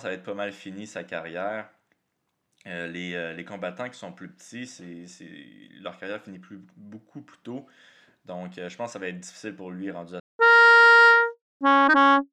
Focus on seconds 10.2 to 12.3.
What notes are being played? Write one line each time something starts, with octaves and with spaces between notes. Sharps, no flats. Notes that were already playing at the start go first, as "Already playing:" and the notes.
A#4
C#4
D#4
C#4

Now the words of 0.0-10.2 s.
ça va être pas mal fini sa carrière. les, combattants qui sont plus petits, c'est, leur carrière finit plus, beaucoup plus tôt. Donc, je pense que ça va être difficile pour lui, rendu à